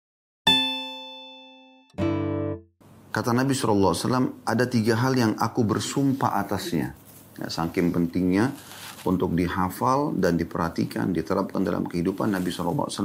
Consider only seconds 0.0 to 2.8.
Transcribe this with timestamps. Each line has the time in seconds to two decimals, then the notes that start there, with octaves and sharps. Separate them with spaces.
0.47 C4 A5
1.98 G2 D3 E4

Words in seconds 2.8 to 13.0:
kata Nabi SAW, ada tiga hal yang aku bersumpah atasnya. Ya, saking pentingnya untuk dihafal dan diperhatikan, diterapkan dalam kehidupan Nabi SAW